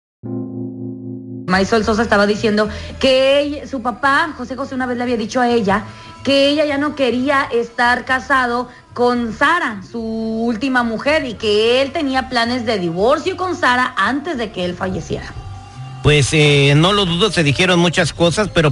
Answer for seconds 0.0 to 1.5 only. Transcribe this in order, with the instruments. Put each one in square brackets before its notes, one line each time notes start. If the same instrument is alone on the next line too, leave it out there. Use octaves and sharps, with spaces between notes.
[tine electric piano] A#2 G#3 C4 F4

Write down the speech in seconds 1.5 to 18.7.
Marisol Sosa, estaba diciendo que ella- su papá, José José, una vez le había dicho a ella que ella ya no quería estar casado con Sara, su última mujer, y que él tenía planes de divorcio con Sara antes de que él falleciera. Pues eh, no lo dudo, se dijeron muchas cosas, pero